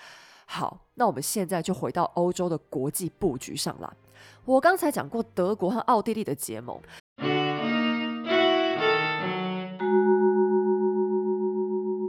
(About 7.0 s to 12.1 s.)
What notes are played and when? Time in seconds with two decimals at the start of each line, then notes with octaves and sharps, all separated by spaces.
7.18 D3 F#4
7.60 A#3 D#4
8.25 E4 F#4
8.76 D#3 A4
9.18 F#3
9.79 G#3 F#4 A#5